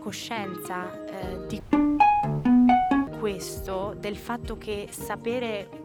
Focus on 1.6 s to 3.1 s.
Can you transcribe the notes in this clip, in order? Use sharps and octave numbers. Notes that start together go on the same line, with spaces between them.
D4
G#5
D2
B3
F#5
C#4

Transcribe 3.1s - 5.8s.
questo, del fatto che sapere